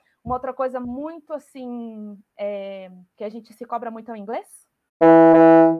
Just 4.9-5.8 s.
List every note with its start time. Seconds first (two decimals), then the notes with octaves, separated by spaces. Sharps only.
5.02 E3
5.34 E3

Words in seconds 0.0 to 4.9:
Uma outra coisa muito assim é, que a gente se cobra muito é o inglês,